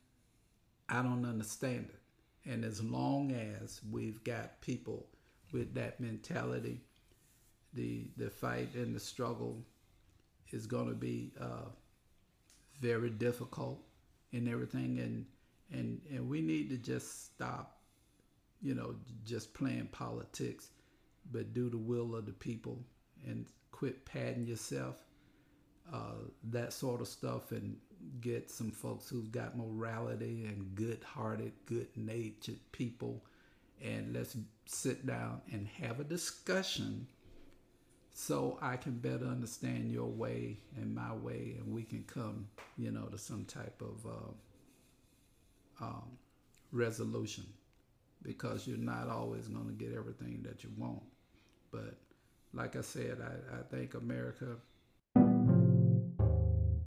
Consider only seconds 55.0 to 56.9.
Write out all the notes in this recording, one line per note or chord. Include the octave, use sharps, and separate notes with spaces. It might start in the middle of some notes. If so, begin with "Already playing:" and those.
A#2 E3 G3 B3
A2 C3 F3
D#2 G#2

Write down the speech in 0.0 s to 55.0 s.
I don't understand it. And as long as we've got people with that mentality, the the fight and the struggle is going to be uh, very difficult and everything. And and and we need to just stop, you know, just playing politics, but do the will of the people and quit padding yourself. Uh, that sort of stuff and get some folks who've got morality and good-hearted, good-natured people, and let's sit down and have a discussion so I can better understand your way and my way, and we can come, you know, to some type of uh, um, resolution. Because you're not always going to get everything that you want, but like I said, I, I think America